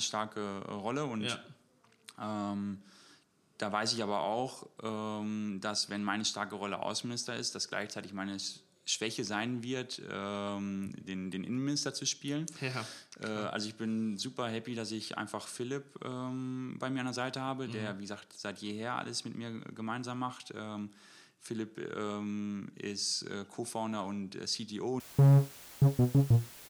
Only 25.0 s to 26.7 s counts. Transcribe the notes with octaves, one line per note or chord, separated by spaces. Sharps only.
C#3
C#3
B2
C#3
A#2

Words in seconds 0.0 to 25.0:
starke Rolle und Ja. ähm, da weiß ich aber auch, ähm, dass wenn meine starke Rolle Außenminister ist, dass gleichzeitig meine Schwäche sein wird, ähm, den, den Innenminister zu spielen. Ja. Äh, also ich bin super happy, dass ich einfach Philipp ähm, bei mir an der Seite habe, mhm. der, wie gesagt, seit jeher alles mit mir gemeinsam macht. Ähm, Philipp ähm, ist äh, Co-Founder und äh, CTO,